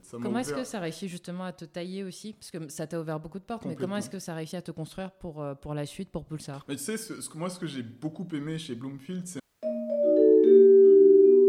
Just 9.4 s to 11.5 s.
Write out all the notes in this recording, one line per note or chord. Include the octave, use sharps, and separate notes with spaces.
A#3 D#5
D5
D#4 F#4
A4
A#3 G4
D#4 F#4
B3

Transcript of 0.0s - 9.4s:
Ça Comment est-ce que ça réussit justement à te tailler aussi? Parce que ça t'a ouvert beaucoup de portes, mais comment est-ce que ça réussit à te construire pour, pour la suite, pour Pulsar? Mais tu sais, ce, ce que- moi, ce que j'ai beaucoup aimé chez Bloomfield, c'est